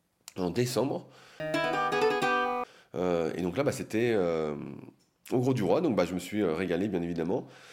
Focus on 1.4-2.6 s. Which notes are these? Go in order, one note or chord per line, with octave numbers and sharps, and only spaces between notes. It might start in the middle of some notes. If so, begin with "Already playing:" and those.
Already playing: D#3
E4
B3
G4
B3 G#4
A4
G#4
B3 G4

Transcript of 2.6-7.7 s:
Euh, et donc là, bah, c'était euh, au Gros du Roi. Donc, bah, je me suis régalé, bien évidemment.